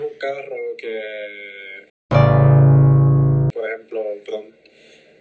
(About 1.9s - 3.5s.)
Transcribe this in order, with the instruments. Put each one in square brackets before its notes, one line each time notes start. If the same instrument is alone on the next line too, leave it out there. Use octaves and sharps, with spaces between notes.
[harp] A1 C#3 D5